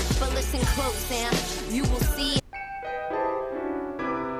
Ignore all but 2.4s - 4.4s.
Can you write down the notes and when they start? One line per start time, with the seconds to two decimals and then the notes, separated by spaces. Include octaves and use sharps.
2.53 G5 C#7 E7
2.83 B4 D#5 G5
3.10 E4 G4 G#4 C5 D#5 A5
3.52 C#4 D4 E4 F#4
3.99 C3 E4 B4 D6 G#6